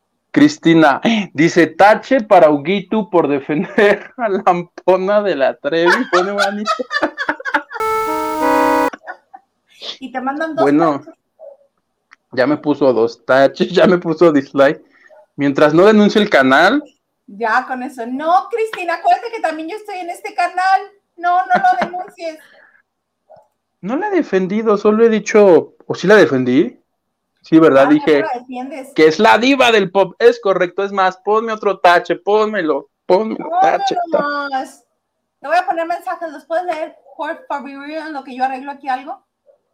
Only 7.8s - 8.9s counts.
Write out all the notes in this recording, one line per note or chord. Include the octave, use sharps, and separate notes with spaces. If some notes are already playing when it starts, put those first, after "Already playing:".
Already playing: A4
D#4
C#4 B4